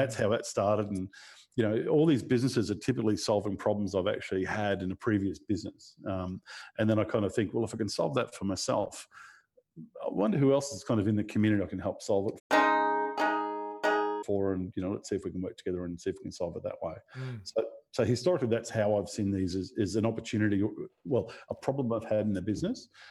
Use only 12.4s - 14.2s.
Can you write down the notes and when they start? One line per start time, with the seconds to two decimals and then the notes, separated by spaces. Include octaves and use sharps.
12.51 C#3 G#3 D#4
13.18 G#3 D#4 G#4
13.84 G#3 D#4 G#4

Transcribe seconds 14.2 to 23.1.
for, and you know, let's see if we can work together and see if we can solve it that way. Mm. So, so historically, that's how I've seen these is, as an opportunity, well, a problem I've had in the business,